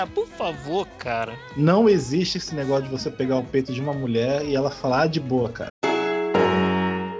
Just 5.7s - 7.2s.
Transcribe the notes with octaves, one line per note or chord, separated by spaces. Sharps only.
F#3 E4 G#4
F#2 G#3 A#4